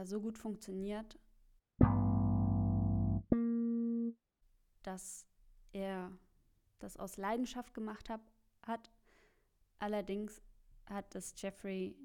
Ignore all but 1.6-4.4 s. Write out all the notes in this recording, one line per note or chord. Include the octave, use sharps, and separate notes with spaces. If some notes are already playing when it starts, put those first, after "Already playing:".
A1 G2 B3
A#3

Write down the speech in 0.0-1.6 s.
so gut funktioniert,